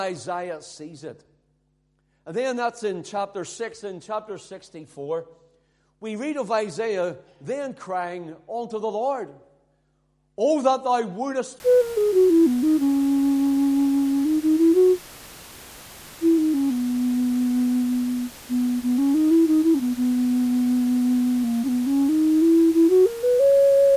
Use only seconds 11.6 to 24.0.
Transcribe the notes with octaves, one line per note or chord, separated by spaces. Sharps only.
B4
A#4
G#4
F#4
E4
B3
D#4
C#4
D#4
D#4
E4
F#4
E4
D#4
C#4
B3
B3
B3
C#4
D#4
E4
D#4
E4
C#4
B3
B3
A#3
C#4
B3
C#4
D#4
E4
E4
F#4
A#4
B4
C#5